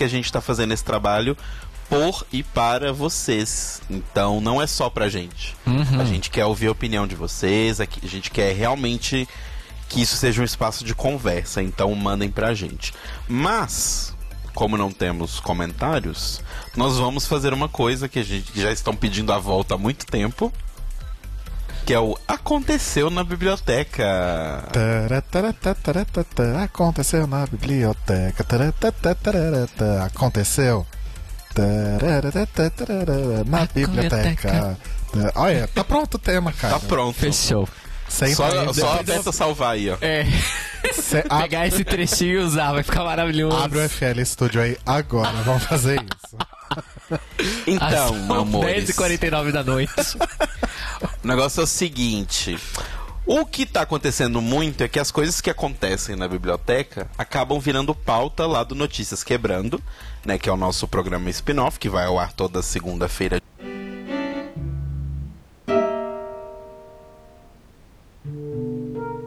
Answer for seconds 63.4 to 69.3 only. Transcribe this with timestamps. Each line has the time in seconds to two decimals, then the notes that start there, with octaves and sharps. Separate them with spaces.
63.58 G3 B3 B4
64.05 C#4 D4 E4
64.56 C#2 E3
65.68 A#3 G4 D#5 E5
68.25 D3
68.52 B2
68.95 A#4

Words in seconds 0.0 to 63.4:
a gente tá fazendo esse trabalho por e para vocês. Então não é só pra gente. Uhum. A gente quer ouvir a opinião de vocês, a gente quer realmente que isso seja um espaço de conversa. Então mandem pra gente. Mas, como não temos comentários, nós vamos fazer uma coisa que a gente já estão pedindo a volta há muito tempo. Que é o Aconteceu na Biblioteca. Aconteceu na biblioteca. Aconteceu na biblioteca. Olha, tá pronto o tema, cara. Tá pronto. Fechou. Sempre Só, só aperta salvar aí, ó. É. Cê a- Pegar esse trechinho e usar, vai ficar maravilhoso. Abre o FL Studio aí agora, vamos fazer isso. Então, meu amor. 10h49 da noite. O negócio é o seguinte. O que tá acontecendo muito é que as coisas que acontecem na biblioteca acabam virando pauta lá do Notícias Quebrando, né? Que é o nosso programa spin-off, que vai ao ar toda segunda-feira